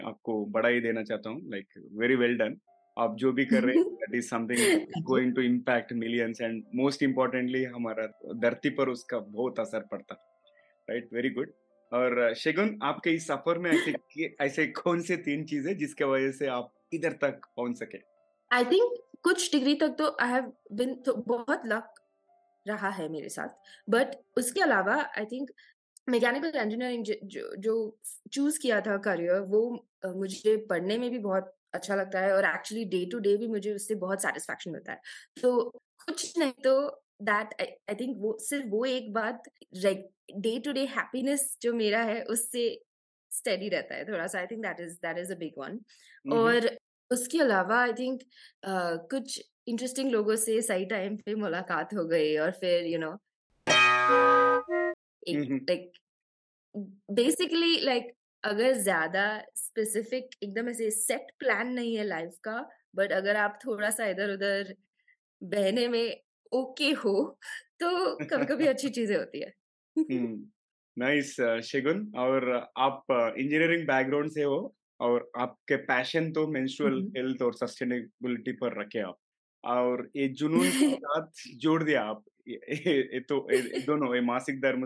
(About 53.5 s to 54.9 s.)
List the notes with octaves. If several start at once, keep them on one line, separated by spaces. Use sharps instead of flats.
B2 D#5
C#4 B4 G6
F4 D#5